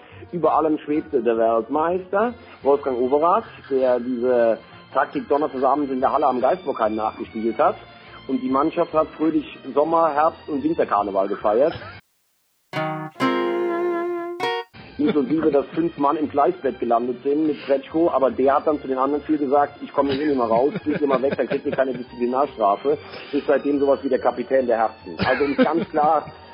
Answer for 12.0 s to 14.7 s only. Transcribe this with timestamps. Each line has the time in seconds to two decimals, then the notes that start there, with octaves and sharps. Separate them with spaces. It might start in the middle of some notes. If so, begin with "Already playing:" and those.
12.73 D#3 F#3
13.20 G#3 C4 F4 A#4
14.40 F#4 A#4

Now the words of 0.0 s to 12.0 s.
Über allem schwebte der Weltmeister, Wolfgang Overath, der diese Taktik Donnerstagabend in der Halle am Geisbockheim nachgespielt hat. Und die Mannschaft hat fröhlich Sommer, Herbst und Winterkarneval gefeiert